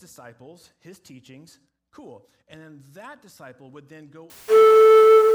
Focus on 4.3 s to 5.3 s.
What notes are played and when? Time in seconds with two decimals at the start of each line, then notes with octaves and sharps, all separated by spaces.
4.50 A4